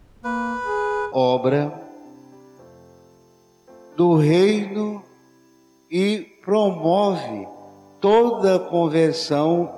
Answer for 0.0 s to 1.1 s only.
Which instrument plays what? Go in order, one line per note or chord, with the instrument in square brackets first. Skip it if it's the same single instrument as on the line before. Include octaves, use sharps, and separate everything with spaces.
[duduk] A#3 [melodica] B4
[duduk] G#4